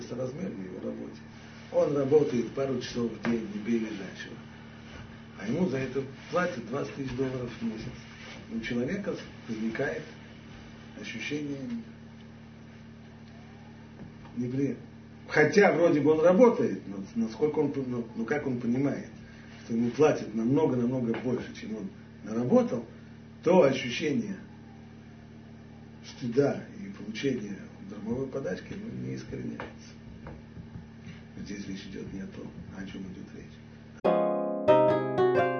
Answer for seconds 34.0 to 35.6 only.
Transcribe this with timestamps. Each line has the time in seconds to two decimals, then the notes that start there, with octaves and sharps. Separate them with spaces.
34.04 F3 G#3 B3 C#4
34.68 C3 D#4 D#5 E5
34.88 E4 G#4
35.18 F#4
35.35 C5 D5 F5